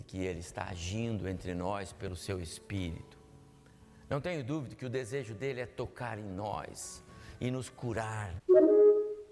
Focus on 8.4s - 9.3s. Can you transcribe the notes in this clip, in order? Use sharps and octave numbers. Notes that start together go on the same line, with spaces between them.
F#4
D#5
D#4
G#4